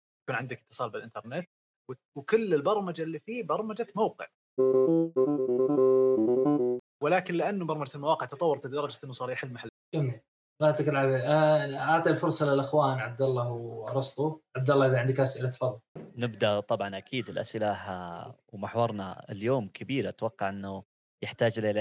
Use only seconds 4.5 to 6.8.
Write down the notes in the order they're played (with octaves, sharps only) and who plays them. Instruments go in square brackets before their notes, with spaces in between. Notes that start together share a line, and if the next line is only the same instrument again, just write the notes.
[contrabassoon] C3
C3
E3
C3
D3
C3
B2
C3
D3
C3
A2
B2
C3
D3
B2